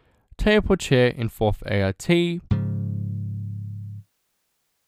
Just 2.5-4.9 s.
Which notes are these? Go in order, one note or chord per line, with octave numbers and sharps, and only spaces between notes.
G#2 C#3 F3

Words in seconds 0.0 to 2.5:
Teo Pourchaire in fourth for ART,